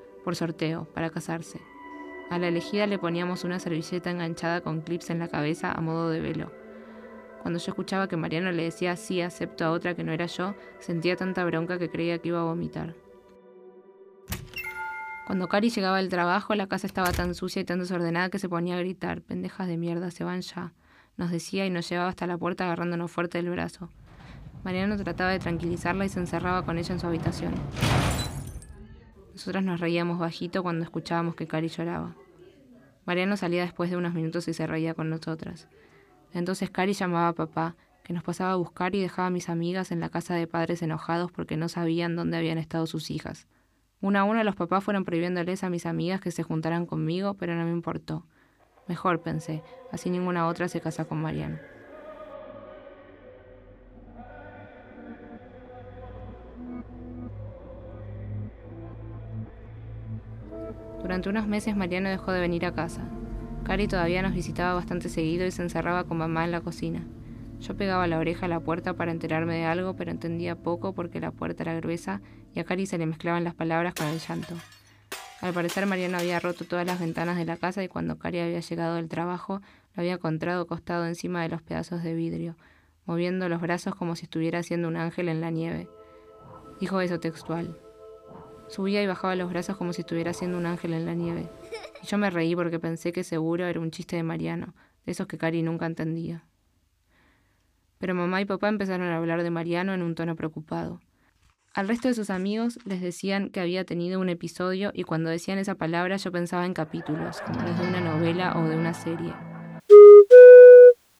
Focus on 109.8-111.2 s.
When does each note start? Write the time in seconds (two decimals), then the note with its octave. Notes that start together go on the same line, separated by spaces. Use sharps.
109.90 G#4
110.31 B4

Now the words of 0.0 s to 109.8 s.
por sorteo, para casarse. A la elegida le poníamos una servilleta enganchada con clips en la cabeza a modo de velo. Cuando yo escuchaba que Mariano le decía sí, acepto a otra que no era yo, sentía tanta bronca que creía que iba a vomitar. Cuando Cari llegaba del trabajo, la casa estaba tan sucia y tan desordenada que se ponía a gritar, pendejas de mierda, se van ya, nos decía y nos llevaba hasta la puerta agarrándonos fuerte del brazo. Mariano trataba de tranquilizarla y se encerraba con ella en su habitación. Nosotras nos reíamos bajito cuando escuchábamos que Cari lloraba. Mariano salía después de unos minutos y se reía con nosotras. Entonces Cari llamaba a papá, que nos pasaba a buscar y dejaba a mis amigas en la casa de padres enojados porque no sabían dónde habían estado sus hijas. Una a una los papás fueron prohibiéndoles a mis amigas que se juntaran conmigo, pero no me importó. Mejor pensé, así ninguna otra se casa con Mariano. Durante unos meses Mariano dejó de venir a casa. Cari todavía nos visitaba bastante seguido y se encerraba con mamá en la cocina. Yo pegaba la oreja a la puerta para enterarme de algo, pero entendía poco porque la puerta era gruesa y a Cari se le mezclaban las palabras con el llanto. Al parecer Mariano había roto todas las ventanas de la casa y cuando Cari había llegado del trabajo lo había encontrado acostado encima de los pedazos de vidrio, moviendo los brazos como si estuviera haciendo un ángel en la nieve. Dijo eso textual. Subía y bajaba los brazos como si estuviera haciendo un ángel en la nieve. Y yo me reí porque pensé que seguro era un chiste de Mariano, de esos que Cari nunca entendía. Pero mamá y papá empezaron a hablar de Mariano en un tono preocupado. Al resto de sus amigos les decían que había tenido un episodio y cuando decían esa palabra yo pensaba en capítulos, como los de una novela o de una serie.